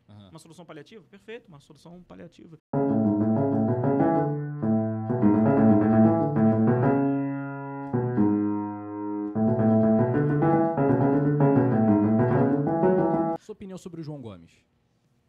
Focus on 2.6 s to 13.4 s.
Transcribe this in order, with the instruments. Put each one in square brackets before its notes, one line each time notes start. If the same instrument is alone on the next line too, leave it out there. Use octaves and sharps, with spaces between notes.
[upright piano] C#3
A2
G#2
A2
C#3
A2
B2
C#3
E3
D3
A2
B2
G#2
A2
C#3
A2
G#2
A2
A2
E3
D3
A2
A2
B2
C#3
B2
G#2
A2
B2
A2
A2
A2
B2
D3
D3
E3
E3
C#3
B2
C#3
D3
D3
C#3
B2
A2
G#2
A2
B2
B2
C#3
D3
E3
F#3
E3
E3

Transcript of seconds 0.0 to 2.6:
Aham. Uma solução paliativa? Perfeito, uma solução paliativa.